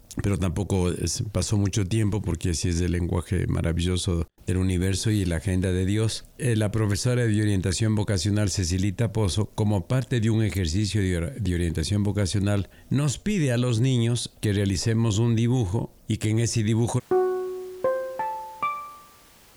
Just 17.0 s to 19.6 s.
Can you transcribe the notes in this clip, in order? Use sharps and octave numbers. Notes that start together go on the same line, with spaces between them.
F#4
C5
A5
D6